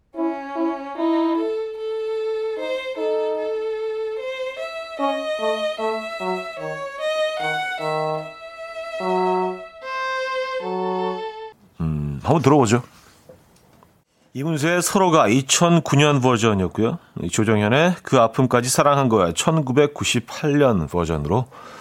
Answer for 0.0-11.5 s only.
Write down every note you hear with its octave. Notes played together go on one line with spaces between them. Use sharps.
C#4 E4
E4
D#4 E4
A4
A4
D#4 C5
D#4 A4
A4
C5
E5
C#4 D#5
A3
A3 E5
F#3
D#3 C#5
D#5
D#3 F#5
D#3 E5
E5
F#3
C5
F#3 A4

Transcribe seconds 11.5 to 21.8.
음, 한번 들어보죠. 이문세의 서로가 2009년 버전이었고요. 조정현의 그 아픔까지 사랑한 거야 1998년 버전으로